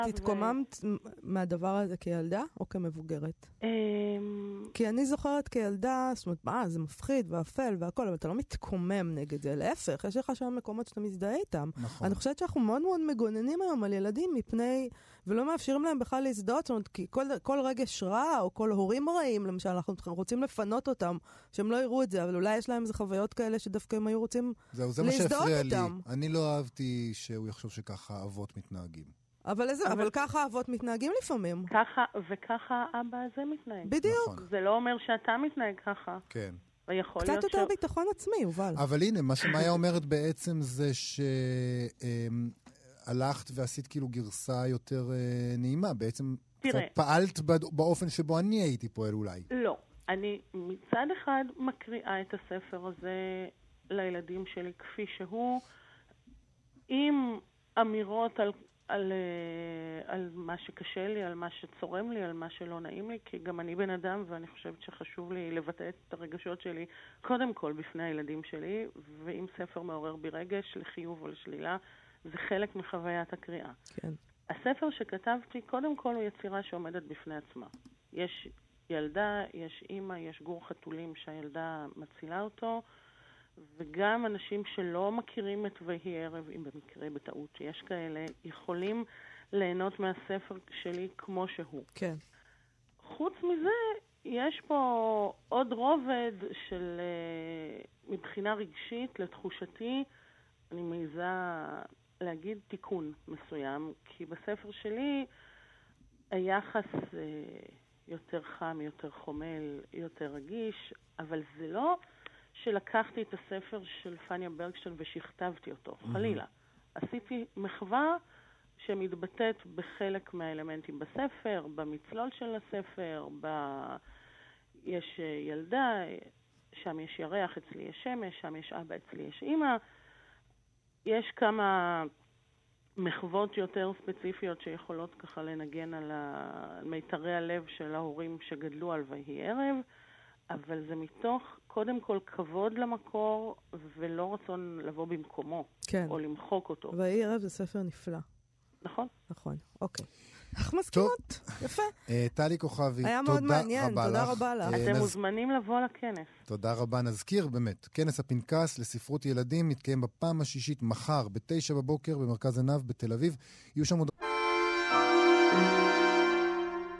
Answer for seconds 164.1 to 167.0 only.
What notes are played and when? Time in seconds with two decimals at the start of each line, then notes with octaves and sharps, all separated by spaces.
164.22 G3 D4 F4 A4 G5 C6
164.91 B3 D#4 D6 E6
165.52 F#3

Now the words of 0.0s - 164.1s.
את התקוממת ו... מהדבר הזה כילדה או כמבוגרת? אמ, כי אני זוכרת כילדה, זאת אומרת, מה, זה מפחיד ואפל והכל, אבל אתה לא מתקומם נגד זה, להפך, יש לך שם מקומות שאתה מזדהה איתם. נכון. אני חושבת שאנחנו מאוד מאוד מגוננים היום על ילדים מפני, ולא מאפשרים להם בכלל להזדהות, זאת אומרת, כי כל, כל רגש רע, או כל הורים רעים, למשל, אנחנו רוצים לפנות אותם, שהם לא יראו את זה, אבל אולי יש להם איזה חוויות כאלה שדווקא הם היו רוצים להזדהות איתם. זהו, זה מה שהפריע לי. אני לא אהבתי שהוא יחשוב שככה אבות מתנהגים. אבל, איזה, אבל... אבל ככה אבות מתנהגים לפעמים. ככה, וככה האבא הזה מתנהג. בדיוק. נכון. זה לא אומר שאתה מתנהג ככה. כן. קצת יותר ש... ביטחון עצמי, יובל. אבל הנה, מה שמאיה אומרת בעצם זה שהלכת אמ, ועשית כאילו גרסה יותר אה, נעימה. בעצם תראה, קצת פעלת באופן שבו אני הייתי פועל אולי. לא. אני מצד אחד מקריאה את הספר הזה לילדים שלי כפי שהוא, עם אמירות על על, אה, על מה שקשה לי, על מה שצורם לי, על מה שלא נעים לי, כי גם אני בן אדם ואני חושבת שחשוב לי לבטא את הרגשות שלי קודם כל בפני הילדים שלי, ואם ספר מעורר בי רגש, לחיוב או לשלילה, זה חלק מחוויית הקריאה. כן. הספר שכתבתי, קודם כל הוא יצירה שעומדת בפני עצמה. יש ילדה, יש אימא, יש גור חתולים שהילדה מצילה אותו. וגם אנשים שלא מכירים את ויהי ערב, אם במקרה בטעות שיש כאלה, יכולים ליהנות מהספר שלי כמו שהוא. כן. חוץ מזה, יש פה עוד רובד של, אה, מבחינה רגשית, לתחושתי, אני מעיזה להגיד תיקון מסוים, כי בספר שלי היחס אה, יותר חם, יותר חומל, יותר רגיש, אבל זה לא... שלקחתי את הספר של פניה ברגשטיין ושכתבתי אותו, mm-hmm. חלילה. עשיתי מחווה שמתבטאת בחלק מהאלמנטים בספר, במצלול של הספר, ב... יש אה, ילדה, שם יש ירח, אצלי יש שמש, שם יש אבא, אצלי יש אימא. יש כמה מחוות יותר ספציפיות שיכולות ככה לנגן על מיתרי הלב של ההורים שגדלו על ויהי ערב. אבל זה מתוך, קודם כל, כבוד למקור, ולא רצון לבוא במקומו. כן. או למחוק אותו. והאי ערב זה ספר נפלא. נכון. נכון, אוקיי. אנחנו מסכימות, יפה. אה, טלי כוכבי, תודה רבה לך. היה מאוד מעניין, תודה רבה לך. אתם מוזמנים לבוא לכנס. תודה רבה. נזכיר באמת, כנס הפנקס לספרות ילדים מתקיים בפעם השישית מחר, בתשע בבוקר, במרכז עינב בתל אביב. יהיו שם עוד